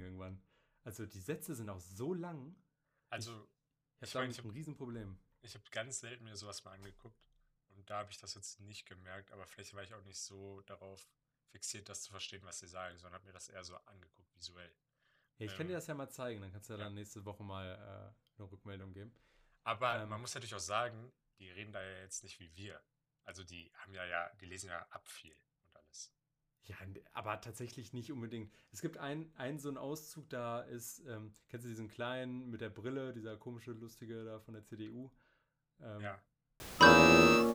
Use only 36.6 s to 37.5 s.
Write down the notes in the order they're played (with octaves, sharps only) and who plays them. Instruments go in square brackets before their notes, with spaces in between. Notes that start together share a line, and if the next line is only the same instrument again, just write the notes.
[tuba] E2 [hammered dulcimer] A#2 C#4 D5 [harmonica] D#3 E6 [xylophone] B5 G6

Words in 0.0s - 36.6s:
irgendwann. Also die Sätze sind auch so lang, Also, ich habe Ich mein, damit ich hab- ein Riesenproblem. ich habe ganz selten mir sowas mal angeguckt. Und da habe ich das jetzt nicht gemerkt, aber vielleicht war ich auch nicht so darauf fixiert, das zu verstehen, was sie sagen, sondern habe mir das eher so angeguckt, visuell. Ja, ich kann Ähm, dir das ja mal zeigen, dann kannst du ja ja. dann nächste Woche mal äh, eine Rückmeldung geben. Aber Ähm. man muss natürlich auch sagen, die reden da ja jetzt nicht wie wir. Also die haben ja, ja, die lesen ja ab viel und alles. Ja, aber tatsächlich nicht unbedingt. Es gibt einen, einen so einen Auszug, da ist, ähm, kennst du diesen kleinen mit der Brille, dieser komische, lustige da von der CDU? Ähm, Ja,